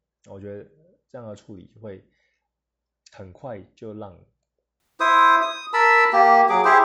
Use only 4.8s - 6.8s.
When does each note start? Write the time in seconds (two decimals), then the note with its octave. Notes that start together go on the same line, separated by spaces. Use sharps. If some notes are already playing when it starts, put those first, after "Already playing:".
5.00 E4 C5 D#6
5.42 D#6
5.73 A#4 A5 B5 E6
6.12 A#3 G4
6.49 F#3 G#4 D6
6.65 E4 G4 G#4 C5